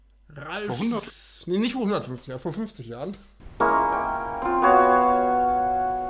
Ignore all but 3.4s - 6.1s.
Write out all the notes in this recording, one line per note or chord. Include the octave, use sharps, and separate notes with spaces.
G#3 A#3 C#4 E4
G5
C4 F4
B3 F#4 C#5 F5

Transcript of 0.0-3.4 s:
Ralf. Vor 100? Nee, nicht vor 150 Jahren, vor 50 Jahren.